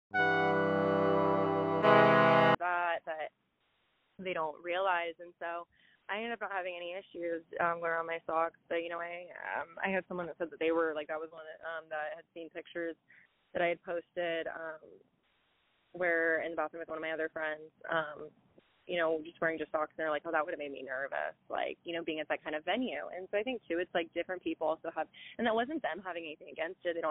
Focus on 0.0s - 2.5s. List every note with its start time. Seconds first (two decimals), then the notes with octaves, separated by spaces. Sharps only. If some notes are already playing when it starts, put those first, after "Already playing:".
0.13 G2 E3 G3 F#5
1.83 C3 E3 G#3